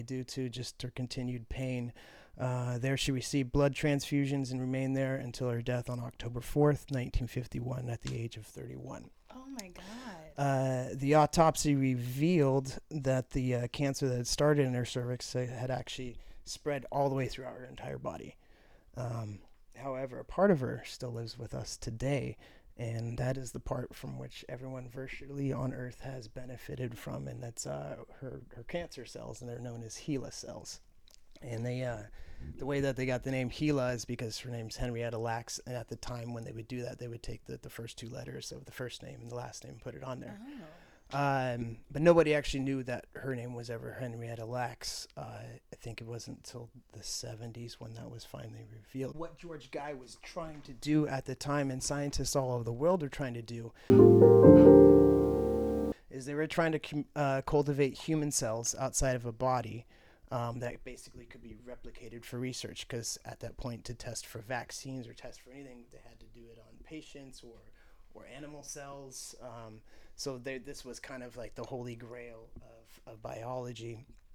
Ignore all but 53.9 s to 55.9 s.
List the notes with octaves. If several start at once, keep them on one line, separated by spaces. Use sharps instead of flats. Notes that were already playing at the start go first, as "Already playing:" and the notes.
Already playing: A2 G3 C4 G4
F4 A4
G4 A#4
D2 D3 F3 A4 C5
G4 A#4